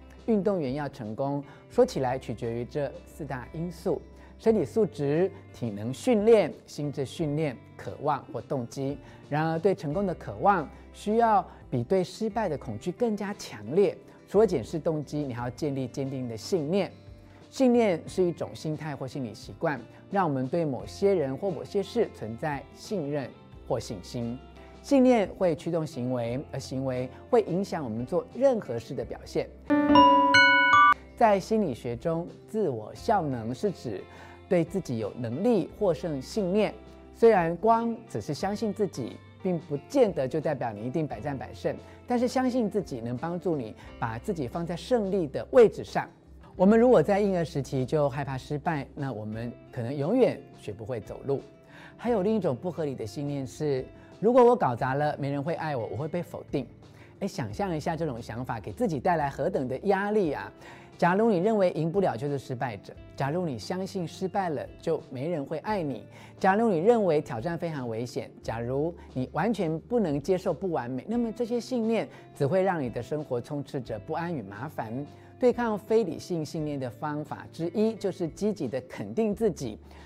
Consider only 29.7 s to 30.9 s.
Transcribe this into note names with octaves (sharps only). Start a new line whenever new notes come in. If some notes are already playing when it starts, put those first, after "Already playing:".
Already playing: C#4 D4
D4
C#4 B5
F#6 C#7 F#7
D6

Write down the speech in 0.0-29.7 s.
运动员要成功，说起来取决于这四大因素：身体素质、体能训练、心智训练、渴望或动机。然而，对成功的渴望需要比对失败的恐惧更加强烈。除了检视动机，你还要建立坚定的信念。信念是一种心态或心理习惯，让我们对某些人或某些事存在信任或信心。信念会驱动行为，而行为会影响我们做任何事的表现。